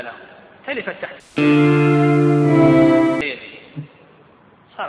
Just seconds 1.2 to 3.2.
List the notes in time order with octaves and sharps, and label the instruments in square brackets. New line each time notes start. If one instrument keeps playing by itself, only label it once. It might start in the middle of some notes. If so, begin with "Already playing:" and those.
[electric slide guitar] D3 [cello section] F4
[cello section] C3 E4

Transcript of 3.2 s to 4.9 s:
يده. صار